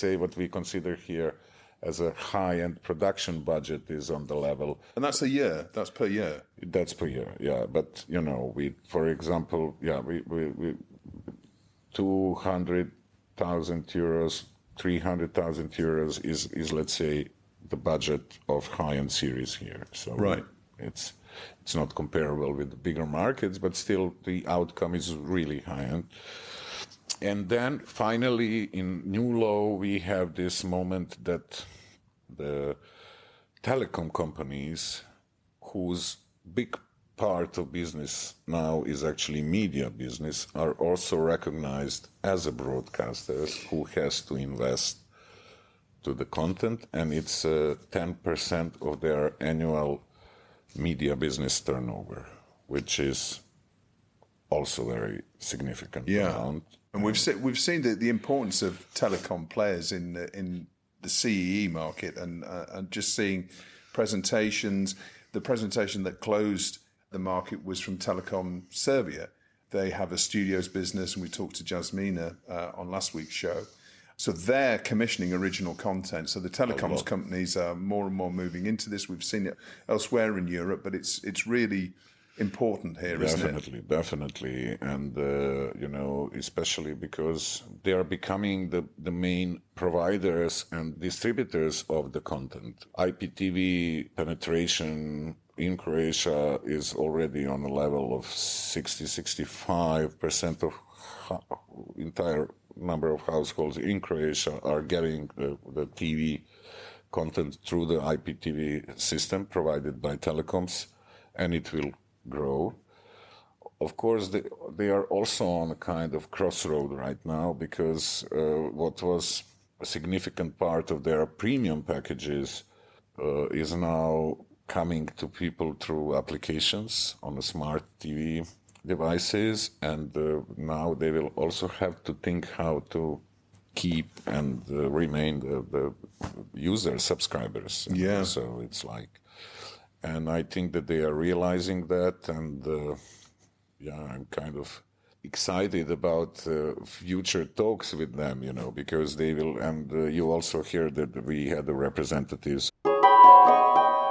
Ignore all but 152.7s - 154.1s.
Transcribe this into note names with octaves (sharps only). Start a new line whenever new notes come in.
G#4 C#5
C#5 G5 B5
C5 C#5 F#5
C#5 D#5 C#6
G5